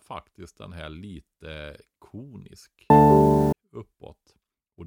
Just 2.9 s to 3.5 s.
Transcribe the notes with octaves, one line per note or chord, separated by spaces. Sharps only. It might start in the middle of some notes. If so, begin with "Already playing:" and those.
Already playing: D2 D3 A5
G3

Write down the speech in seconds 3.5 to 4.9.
uppåt. Och